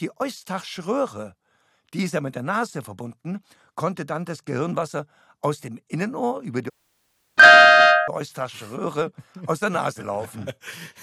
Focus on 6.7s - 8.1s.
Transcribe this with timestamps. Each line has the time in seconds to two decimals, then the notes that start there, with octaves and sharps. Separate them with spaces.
7.40 D#5 F5 G6 G#6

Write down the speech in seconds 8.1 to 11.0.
Eustachsche Röhre aus der Nase laufen.